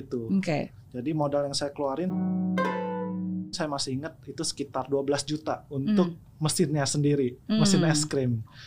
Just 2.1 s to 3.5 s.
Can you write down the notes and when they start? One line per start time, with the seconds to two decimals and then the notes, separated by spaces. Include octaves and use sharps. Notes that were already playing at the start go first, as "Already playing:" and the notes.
Already playing: G#2 D#3 F#3
2.58 C5
2.65 A4 B4